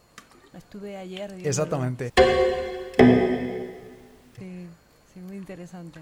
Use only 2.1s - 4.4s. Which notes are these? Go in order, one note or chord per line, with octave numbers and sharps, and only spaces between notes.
F#4 C5 D5
B1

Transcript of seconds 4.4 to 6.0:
Sí, sí, muy interesante.